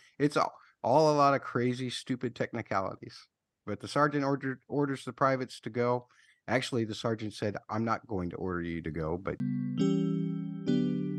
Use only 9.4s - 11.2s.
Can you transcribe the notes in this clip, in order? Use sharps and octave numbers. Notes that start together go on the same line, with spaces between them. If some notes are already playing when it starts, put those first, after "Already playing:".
Already playing: C#3 G3 B3
E3 G3 C#4 G4
D3 F#3 B3 D4 G4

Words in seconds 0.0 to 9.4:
it's all, all a lot of crazy, stupid technicalities. But the sergeant ordered orders the privates to go. Actually, the sergeant said, "I'm not going to order you to go, but